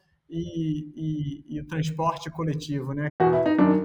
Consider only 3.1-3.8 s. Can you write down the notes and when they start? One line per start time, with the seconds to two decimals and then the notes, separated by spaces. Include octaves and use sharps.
3.20 E2 B2 F#4
3.33 E4
3.46 D#4
3.58 F#2 D#3 D4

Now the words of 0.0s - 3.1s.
e, e, e, o transporte coletivo, né?